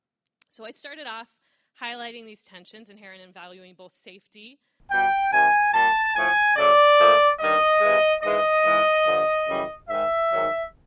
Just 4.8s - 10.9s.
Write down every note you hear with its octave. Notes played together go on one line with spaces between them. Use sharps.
B2 G3 G5
C3 D#3 G3 G#5
A#2 G3 A5
A2 F3 A3 G#5
C#3 F#3 A3 D5
A#2 F3 A3
G2 D#3 G3 D#5
C3 E3 G#3
G#2 E3 G#3 D#5
G#2 E3 G#3
G2 D3 F3
F#2 C#3 E3 G3
G#2 D#3 G#3 E5
G#2 D#3 F#3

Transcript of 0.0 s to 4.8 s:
So I started off highlighting these tensions inherent in valuing both safety